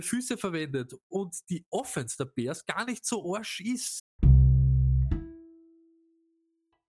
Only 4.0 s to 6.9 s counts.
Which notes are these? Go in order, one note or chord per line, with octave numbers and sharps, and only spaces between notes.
C2
E4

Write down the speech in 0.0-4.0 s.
Füße verwendet und die Offense der Bears gar nicht so arsch ist.